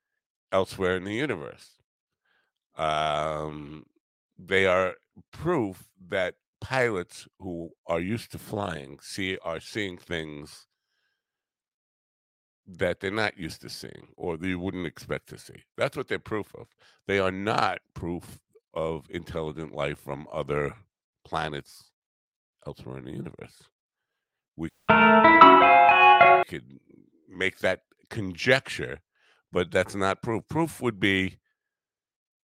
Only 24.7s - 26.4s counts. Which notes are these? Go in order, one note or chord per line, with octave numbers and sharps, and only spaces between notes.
A3 A#4
E4
C#4 F#4 B5 E6
C5 F5 G#5
F#4 G#5
F#4 C#5 F5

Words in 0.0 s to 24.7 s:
elsewhere in the universe. Um, they are proof that pilots who are used to flying see are seeing things that they're not used to seeing or you wouldn't expect to see. That's what they're proof of. They are not proof of intelligent life from other planets elsewhere in the universe. We